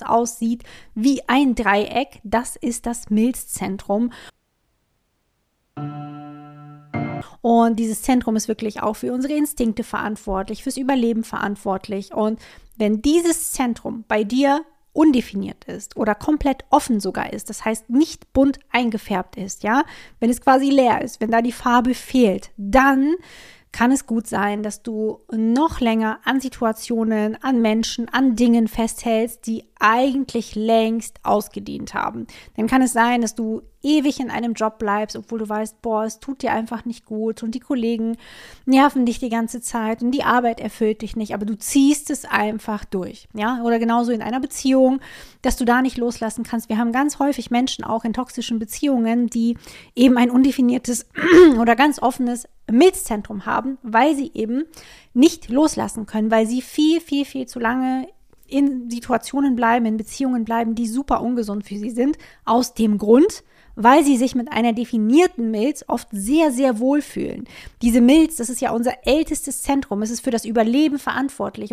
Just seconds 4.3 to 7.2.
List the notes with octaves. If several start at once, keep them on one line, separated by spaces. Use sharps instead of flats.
D3
A#1 D3 A#3 C7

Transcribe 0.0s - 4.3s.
aussieht wie ein Dreieck. Das ist das Milzzentrum